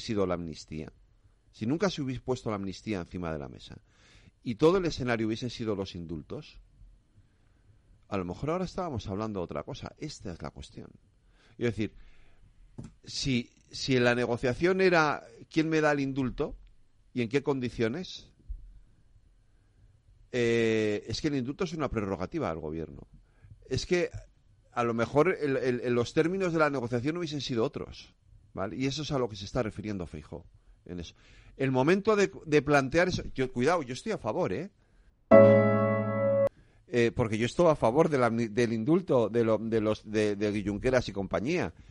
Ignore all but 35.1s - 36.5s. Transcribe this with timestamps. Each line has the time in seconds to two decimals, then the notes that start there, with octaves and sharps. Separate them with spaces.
35.31 A2 G#3 C#4 E4 C#5 E5